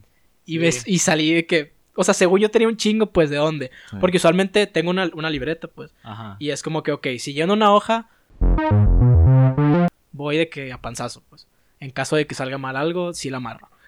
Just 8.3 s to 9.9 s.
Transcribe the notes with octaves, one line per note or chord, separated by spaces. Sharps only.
F1
D#4
G#2
F1
B2
E2
C3
D3
F3